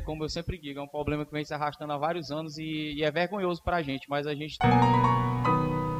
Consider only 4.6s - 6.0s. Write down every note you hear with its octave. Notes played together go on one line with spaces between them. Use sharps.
B2 F#3 A#3 F#5
G#5
A#5
B5
A#5 C#6
D#3 F#3 B3 B5 D#6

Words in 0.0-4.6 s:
como eu sempre digo, é um problema que vem se arrastando há vários anos e, e é vergonhoso para a gente, mas a gente